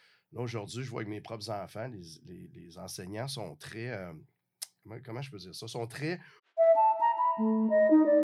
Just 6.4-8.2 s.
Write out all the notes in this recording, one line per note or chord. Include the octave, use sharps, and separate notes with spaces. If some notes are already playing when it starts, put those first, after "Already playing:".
E5
A5
A#5
B5
A3
D#5
D#4
D5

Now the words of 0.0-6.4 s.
Là, aujourd'hui, je vois que mes propres enfants, les, les- les enseignants sont très. euh, comment, comment je peux dire ça? sont très